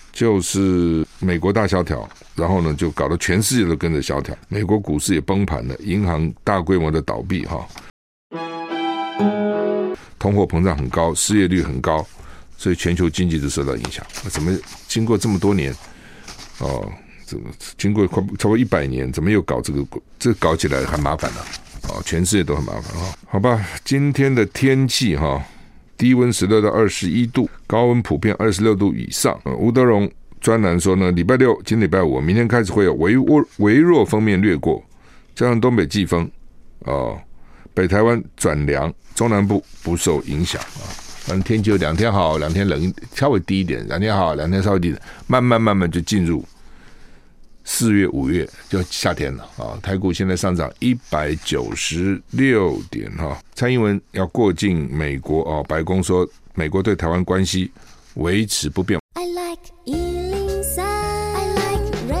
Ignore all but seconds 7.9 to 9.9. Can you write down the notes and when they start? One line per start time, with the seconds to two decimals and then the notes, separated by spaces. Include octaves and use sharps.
8.32 E3 G#5
8.68 E4 G5
9.19 G#3
9.50 E3 F#4